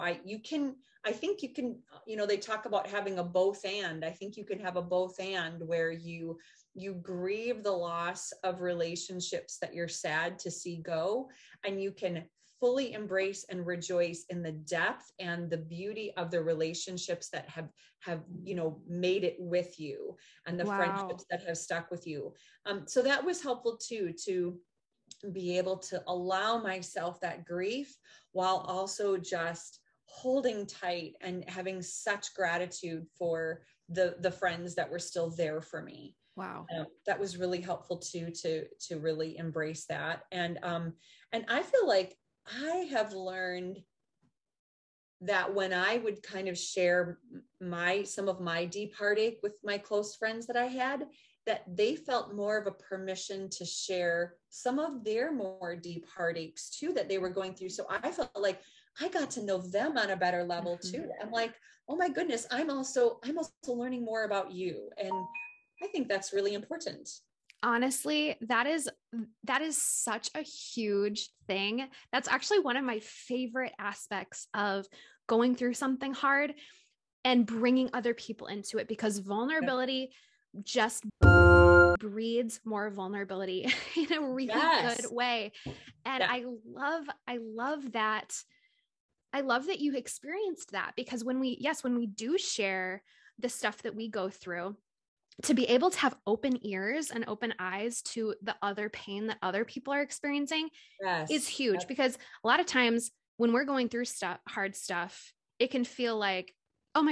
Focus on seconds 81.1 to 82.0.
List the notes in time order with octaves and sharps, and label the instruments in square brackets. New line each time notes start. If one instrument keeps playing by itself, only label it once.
[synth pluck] E2 G2 [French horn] F3 [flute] F6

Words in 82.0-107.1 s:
breeds more vulnerability in a really yes. good way and yeah. i love i love that i love that you experienced that because when we yes when we do share the stuff that we go through to be able to have open ears and open eyes to the other pain that other people are experiencing yes. is huge because a lot of times when we're going through stuff hard stuff it can feel like oh my